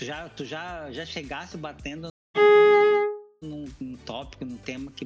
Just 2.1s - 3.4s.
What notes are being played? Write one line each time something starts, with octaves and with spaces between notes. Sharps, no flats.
G#4